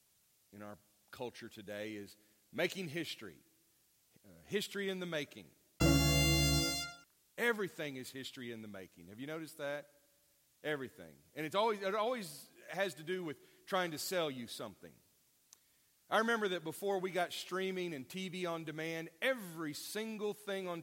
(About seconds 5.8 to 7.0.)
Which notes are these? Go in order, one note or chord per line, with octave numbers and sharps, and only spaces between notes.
C#2 D3 E3 C#4 F5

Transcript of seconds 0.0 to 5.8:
in our culture today is making history. Uh, history in the making.